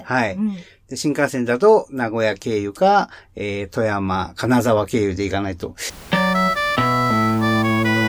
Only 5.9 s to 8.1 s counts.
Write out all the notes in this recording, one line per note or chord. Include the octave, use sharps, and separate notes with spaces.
F#3 D5
E5
D5
B2 E5
A2
D5
C#5
B4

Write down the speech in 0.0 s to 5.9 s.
はい。うんで新幹線だと、名古屋経由か、えー、富山、金沢経由で行かないと